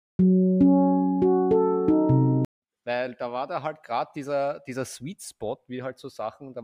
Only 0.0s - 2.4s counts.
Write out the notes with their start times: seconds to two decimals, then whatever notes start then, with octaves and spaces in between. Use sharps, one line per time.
0.19 F#3
0.61 C#4
1.22 F#4
1.51 A4
1.88 D#4
2.09 C3